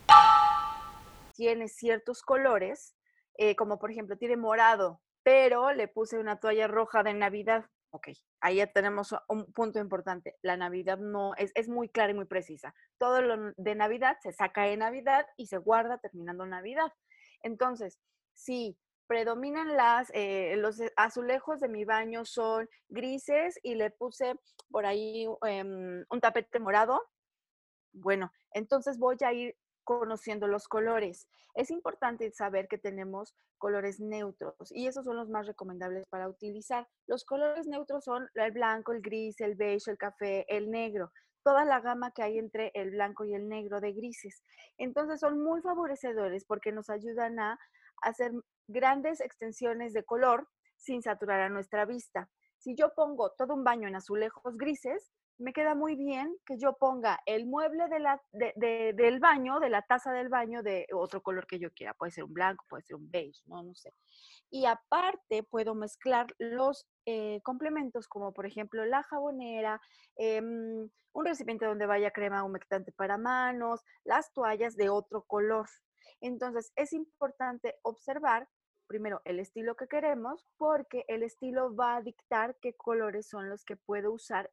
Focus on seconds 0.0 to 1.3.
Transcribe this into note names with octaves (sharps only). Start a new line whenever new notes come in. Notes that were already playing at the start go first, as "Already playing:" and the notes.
G#5 A5 D6 E6